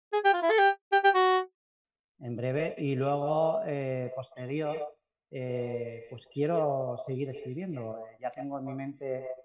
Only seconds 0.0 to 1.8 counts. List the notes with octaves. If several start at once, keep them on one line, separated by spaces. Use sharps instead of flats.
G#4
G4
F4
E4
A4
G4
G4
G4
F#4